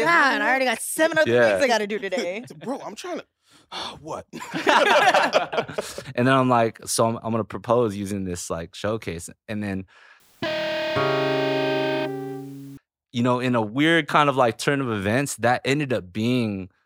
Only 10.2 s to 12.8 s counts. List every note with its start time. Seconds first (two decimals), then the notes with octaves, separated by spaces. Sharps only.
10.43 E4 D#5
10.96 C#3 G4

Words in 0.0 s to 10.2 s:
God, I already got seven other Yeah. things I got to do today. Bro, I'm trying to. what? and then I'm like, so I'm, I'm gonna propose using this like showcase, and then,